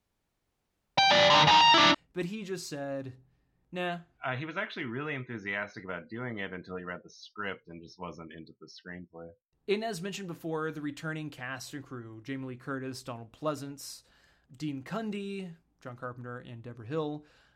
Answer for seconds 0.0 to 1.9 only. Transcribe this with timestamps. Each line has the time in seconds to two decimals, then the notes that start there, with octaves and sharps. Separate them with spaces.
0.98 G5
1.10 F#2 D5
1.30 D3 D#3
1.47 F#2 D#4
1.61 A#5
1.74 D4 E4